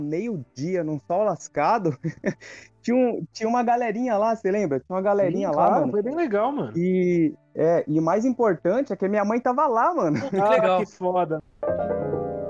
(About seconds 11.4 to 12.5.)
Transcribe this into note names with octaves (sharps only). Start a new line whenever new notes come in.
D5
F2 C5 D#5
D5 F5
G#3
B4 D5
D3 G#4 C5
F2 G4 B4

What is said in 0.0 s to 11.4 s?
meio-dia num sol lascado, tinha, um, tinha uma galerinha lá, você lembra? Tinha uma galerinha Sim, lá, claro, mano. Foi bem legal, mano. E, é, e o mais importante é que minha mãe tava lá, mano. Que Ah, legal. que foda,